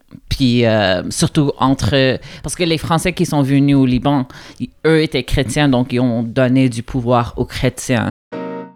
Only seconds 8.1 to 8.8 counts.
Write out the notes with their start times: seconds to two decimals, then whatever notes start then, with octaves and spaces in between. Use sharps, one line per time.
8.32 C3 F#3 A#3 D#4 A#4